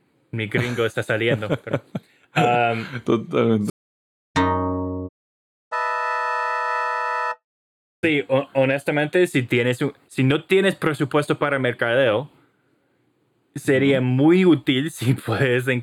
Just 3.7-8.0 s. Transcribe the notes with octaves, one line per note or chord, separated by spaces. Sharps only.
F#2 D#4
B4 D#5 E5 A5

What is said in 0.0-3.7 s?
Mi gringo está saliendo. pero, um, Totalmente.